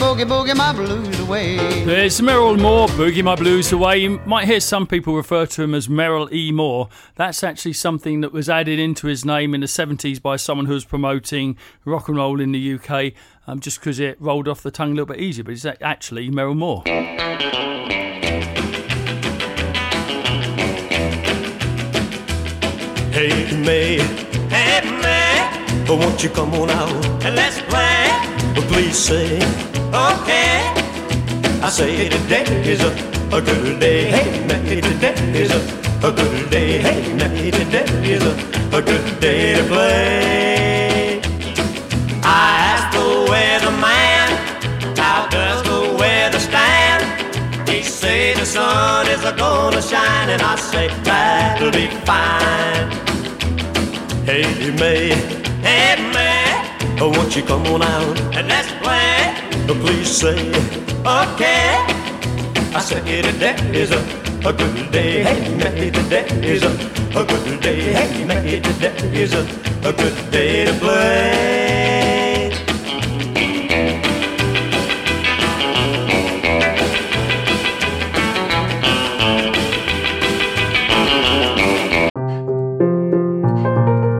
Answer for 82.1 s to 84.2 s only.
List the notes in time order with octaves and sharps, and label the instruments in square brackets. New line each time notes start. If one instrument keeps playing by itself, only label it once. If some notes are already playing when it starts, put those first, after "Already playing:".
[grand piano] C3 G4
C3
F3
F3
A#2
C5
A#2
A#4
A#4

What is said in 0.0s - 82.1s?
boogie, boogie my blues away. There's Merrill Moore, Boogie My Blues Away. You might hear some people refer to him as Merrill E. Moore. That's actually something that was added into his name in the 70s by someone who was promoting rock and roll in the UK, um, just because it rolled off the tongue a little bit easier, but it's actually Merrill Moore. Hey May, Hey, man, oh, won't you come on out? and let's play. Oh, please say, Okay, I say today is a, a good day. Hey May, today is a, a good day. Hey May, today is a, a good day to play. I asked the weatherman, how does the weather stand? He say the sun is a gonna shine, and I say that'll be fine. Hey May, Hey, man, oh, won't you come on out? and let's play. Oh, please say, Okay, I say today is a, a good day. Hey May, today is a, a good day. Hey May, today is a, a good day to play.